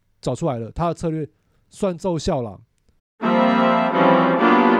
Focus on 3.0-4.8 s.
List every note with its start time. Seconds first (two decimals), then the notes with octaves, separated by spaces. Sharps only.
3.23 F3 G3 A#3 C4 E5
3.93 E3 F3 G3 C4 C#4 F#4
4.38 F#3 A#3 B3 D4 F4 G4